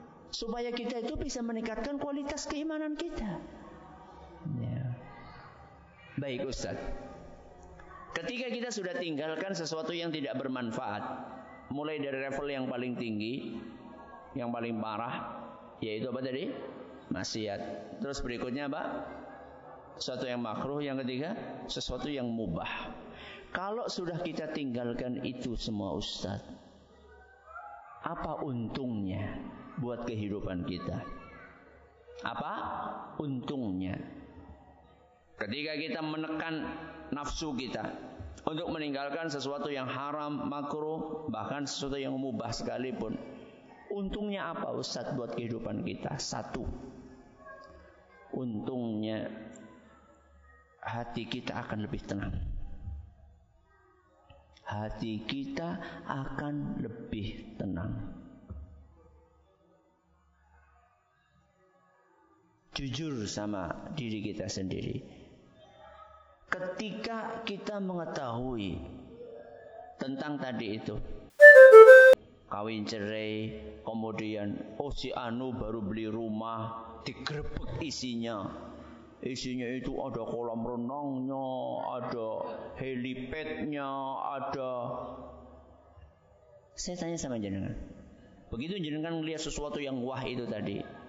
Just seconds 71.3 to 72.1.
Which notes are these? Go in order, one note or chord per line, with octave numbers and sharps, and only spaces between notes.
D5
C5
A4
C5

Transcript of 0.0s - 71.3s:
supaya kita itu bisa meningkatkan kualitas keimanan kita. Ya. Baik Ustaz. Ketika kita sudah tinggalkan sesuatu yang tidak bermanfaat, mulai dari level yang paling tinggi, yang paling parah, yaitu apa tadi? Maksiat. Terus berikutnya apa? Sesuatu yang makruh, yang ketiga, sesuatu yang mubah. Kalau sudah kita tinggalkan itu semua Ustaz, apa untungnya buat kehidupan kita? Apa untungnya? Ketika kita menekan nafsu kita untuk meninggalkan sesuatu yang haram, makruh, bahkan sesuatu yang mubah sekalipun. Untungnya apa Ustaz buat kehidupan kita? Satu. Untungnya hati kita akan lebih tenang. Hati kita akan lebih tenang. Jujur sama diri kita sendiri ketika kita mengetahui tentang tadi itu